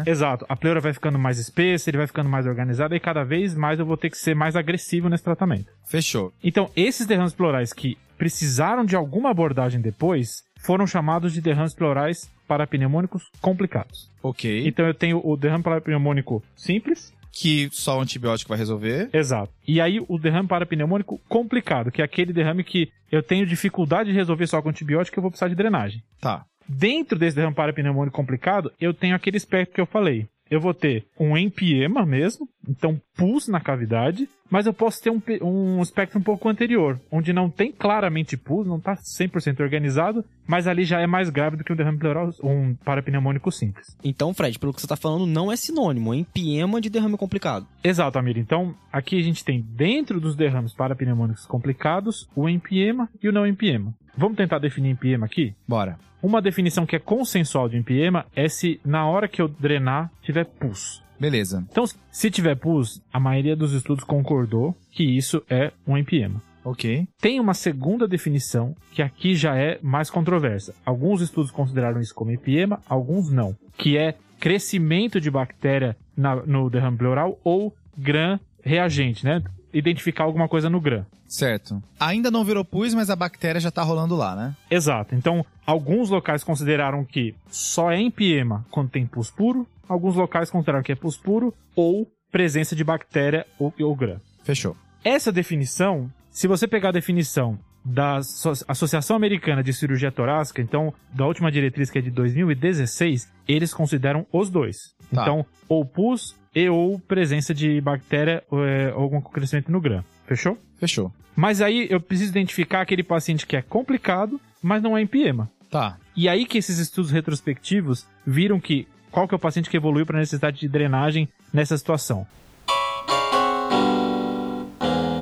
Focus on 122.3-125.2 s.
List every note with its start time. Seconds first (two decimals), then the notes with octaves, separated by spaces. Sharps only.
122.68 C#5 E5 G#5 B5 D6
123.08 D#4 E4 G#4 C#5 D5 F5
123.32 C4 G#4 C#5 E5 F#5
123.70 B2 D3 G3 A#3
124.81 E2 G#2 A#3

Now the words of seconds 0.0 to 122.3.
Exato, a pleura vai ficando mais espessa, ele vai ficando mais organizado e cada vez mais eu vou ter que ser mais agressivo nesse tratamento. Fechou. Então, esses derrames pleurais que precisaram de alguma abordagem depois foram chamados de derrames pleurais parapneumônicos complicados. Ok. Então, eu tenho o derrame parapneumônico simples, Que só o antibiótico vai resolver. exato. E aí, o derrame parapneumônico complicado, que é aquele derrame que eu tenho dificuldade de resolver só com antibiótico eu vou precisar de drenagem. Tá. Dentro desse derrame parapneumônico complicado, eu tenho aquele espectro que eu falei. Eu vou ter um empiema mesmo, então pus na cavidade, mas eu posso ter um, um espectro um pouco anterior, onde não tem claramente pus, não está 100% organizado, mas ali já é mais grave do que um derrame pleural, um parapneumônico simples. Então, Fred, pelo que você tá falando, não é sinônimo, é empiema de derrame complicado. Exato, Amir. Então, aqui a gente tem dentro dos derrames parapneumônicos complicados, o empiema e o não empiema. Vamos tentar definir empiema aqui? Bora. Uma definição que é consensual de empiema é se na hora que eu drenar tiver pus. Beleza. Então, se tiver pus, a maioria dos estudos concordou que isso é um empiema. Ok. Tem uma segunda definição que aqui já é mais controversa. Alguns estudos consideraram isso como empiema, alguns não. Que é crescimento de bactéria na- no derrame pleural ou gram reagente, né? Identificar alguma coisa no gram. Certo. Ainda não virou pus, mas a bactéria já tá rolando lá, né? Exato. Então, alguns locais consideraram que só é empiema quando tem pus puro, alguns locais consideraram que é pus puro ou presença de bactéria ou, ou gram. Fechou. Essa definição, se você pegar a definição da Asso- Associação Americana de Cirurgia Torácica, então, da última diretriz que é de 2016, eles consideram os dois. Tá. Então, ou pus e ou presença de bactéria é, ou algum crescimento no gram. Fechou? Fechou. Mas aí eu preciso identificar aquele paciente que é complicado, mas não é empiema. Tá. E aí que esses estudos retrospectivos viram que qual que é o paciente que evoluiu para necessidade de drenagem nessa situação.